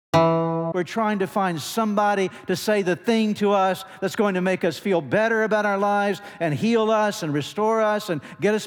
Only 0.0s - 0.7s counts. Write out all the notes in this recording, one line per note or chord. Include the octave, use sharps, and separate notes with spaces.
E3